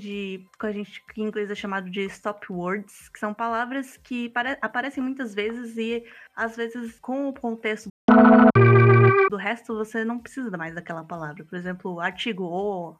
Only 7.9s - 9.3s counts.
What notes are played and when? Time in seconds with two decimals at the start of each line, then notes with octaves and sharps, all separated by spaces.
8.08 A3 B3
8.55 A#2 G4